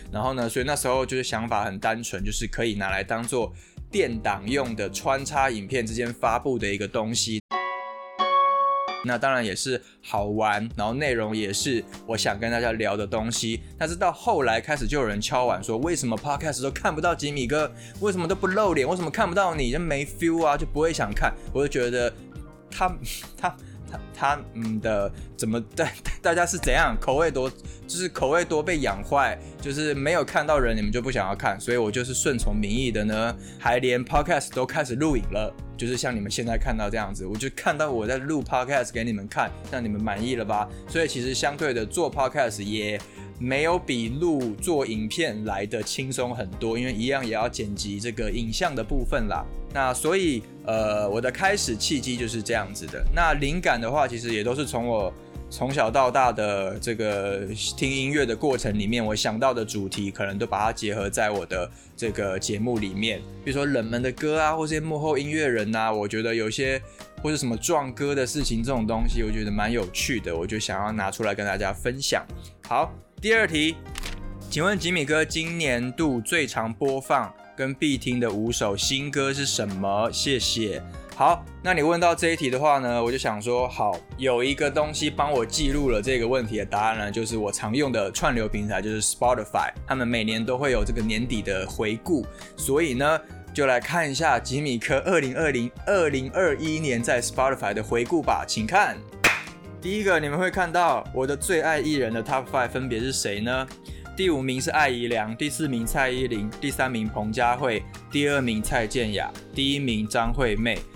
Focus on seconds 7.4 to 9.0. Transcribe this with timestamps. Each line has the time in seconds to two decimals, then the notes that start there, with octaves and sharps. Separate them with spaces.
7.51 F#4 C#5 B5
8.19 F#4 C#5 C#6
8.88 F#4 D6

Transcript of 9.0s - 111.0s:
那当然也是好玩，然后内容也是我想跟大家聊的东西。但是到后来开始就有人敲碗说，为什么 podcast 都看不到吉米哥？为什么都不露脸？为什么看不到你？就没 feel 啊，就不会想看。我就觉得他他。他嗯的怎么大大家是怎样口味多 就是口味多被养坏，就是没有看到人你们就不想要看，所以我就是顺从民意的呢，还连 podcast 都开始录影了，就是像你们现在看到这样子，我就看到我在录 podcast 给你们看，让你们满意了吧？所以其实相对的做 podcast 也。没有比录做影片来的轻松很多，因为一样也要剪辑这个影像的部分啦。那所以，呃，我的开始契机就是这样子的。那灵感的话，其实也都是从我从小到大的这个听音乐的过程里面，我想到的主题，可能都把它结合在我的这个节目里面。比如说冷门的歌啊，或是幕后音乐人呐，我觉得有些或者什么撞歌的事情这种东西，我觉得蛮有趣的，我就想要拿出来跟大家分享。好。第二题，请问吉米哥今年度最常播放跟必听的五首新歌是什么？谢谢。好，那你问到这一题的话呢，我就想说，好，有一个东西帮我记录了这个问题的答案呢，就是我常用的串流平台，就是 Spotify，他们每年都会有这个年底的回顾，所以呢，就来看一下吉米科二零二零二零二一年在 Spotify 的回顾吧，请看。第一个，你们会看到我的最爱艺人的 Top Five 分别是谁呢？第五名是艾怡良，第四名蔡依林，第三名彭佳慧，第二名蔡健雅，第一名张惠妹。